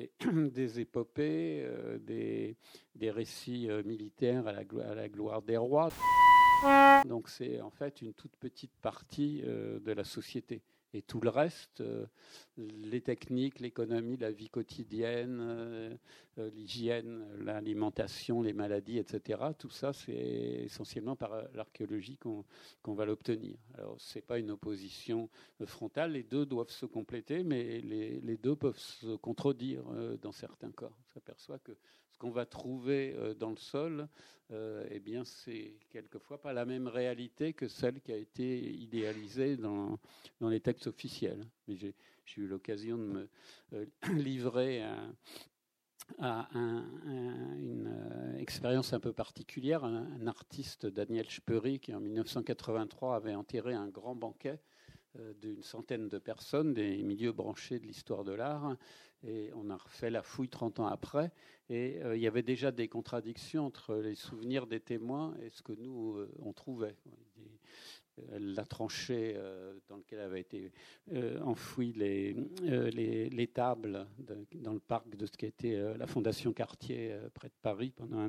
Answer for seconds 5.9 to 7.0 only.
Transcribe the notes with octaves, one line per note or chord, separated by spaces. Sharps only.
B5
C#4